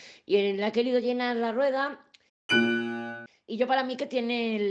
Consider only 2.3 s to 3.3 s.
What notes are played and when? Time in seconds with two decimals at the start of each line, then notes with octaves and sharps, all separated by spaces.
2.49 A#2 F#6 D7 F#7